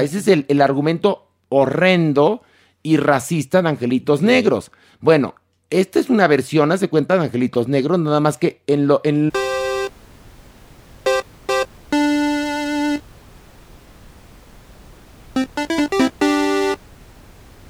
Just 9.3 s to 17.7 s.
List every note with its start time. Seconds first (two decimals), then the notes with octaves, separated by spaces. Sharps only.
9.34 G4 C5
11.06 G4 C5
11.49 G4 C5
11.92 D4
15.36 C4
15.57 D4
15.70 E4
15.78 D4
15.92 G4
16.00 C4 E4
16.21 D4 G4